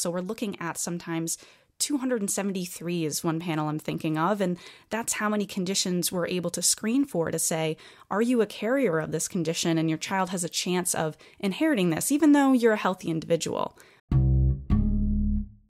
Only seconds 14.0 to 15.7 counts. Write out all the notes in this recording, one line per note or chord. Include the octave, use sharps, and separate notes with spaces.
C2
D1 G#3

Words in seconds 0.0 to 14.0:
So we're looking at sometimes 273 is one panel I'm thinking of. And that's how many conditions we're able to screen for to say, are you a carrier of this condition and your child has a chance of inheriting this, even though you're a healthy individual?